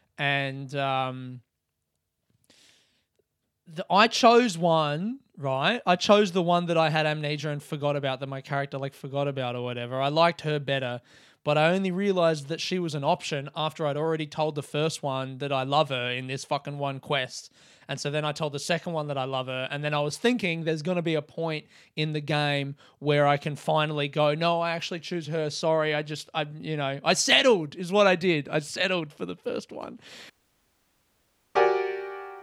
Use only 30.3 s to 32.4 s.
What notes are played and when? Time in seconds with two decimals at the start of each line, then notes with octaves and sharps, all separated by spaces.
31.55 F#4 G4 A#4 D5 F#5 G#5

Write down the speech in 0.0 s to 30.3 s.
and um, the, I chose one right? I chose the one that I had amnesia and forgot about that my character like forgot about or whatever. I liked her better, but I only realized that she was an option after I'd already told the first one that I love her in this fucking one quest. And so then I told the second one that I love her. And then I was thinking there's going to be a point in the game where I can finally go, no, I actually choose her. Sorry. I just, I, you know, I settled is what I did. I settled for the first one.